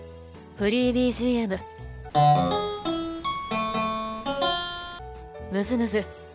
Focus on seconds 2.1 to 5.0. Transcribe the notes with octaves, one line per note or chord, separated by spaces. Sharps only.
D3
F2
G#4
E4
C#6
A3
A3
C#4
F4